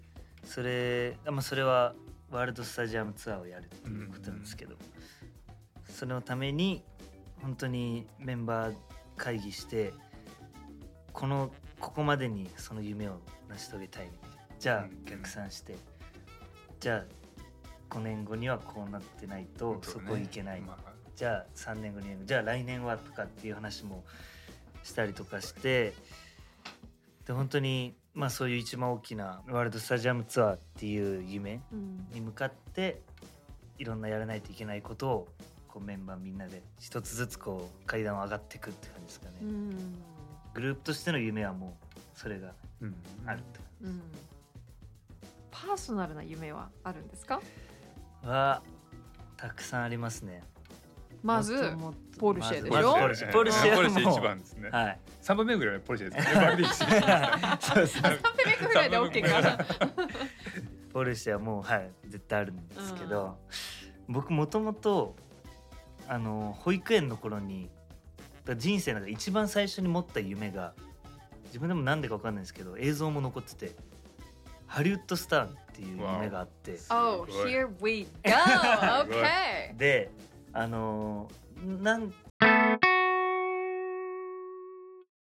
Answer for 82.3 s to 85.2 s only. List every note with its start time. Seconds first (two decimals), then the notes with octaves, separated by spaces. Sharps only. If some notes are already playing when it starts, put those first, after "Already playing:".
82.42 A3 B3 A4
82.83 F#4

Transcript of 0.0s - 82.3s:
それ,、まあ、それはワールドスタジアムツアーをやるっていうことなんですけど、それのために本当にメンバー会議してこのここまでにその夢を成し遂げたいじゃあうん。逆算して、じゃあ 5年後にはこうなってないとそこ行けない、まあ。じゃあ3年後にじゃあ来年はとかっていう話も したりとかしてで本当にまあそういう一番大きなワールドスタジアムツアーっていう夢うん。に向かっていろんなやらないといけないことをこうメンバーみんなで一つずつこう階段を上がっていくって感じですかね、うん。グループとしての夢はもうそれがうん。あるってうん。パーソナルな夢はあるんですか？はたくさんありますね。まずポルシェでしょ？まずポルシェ。ポルシェ。はポルシェ。もう一番ですね。はい。三番目ぐらいはポルシェですね。バグリッシュそう。ですね3ペメクぐらいで OK か ポルシェはもうはい絶対あるんですけど、僕もともとあの保育園の頃に人生の中で一番最初に持った夢が自分でもなんでか分かんないですけど映像も残っててハリウッドスターっていう夢があって。わ Oh, here we go! Okay! であのなん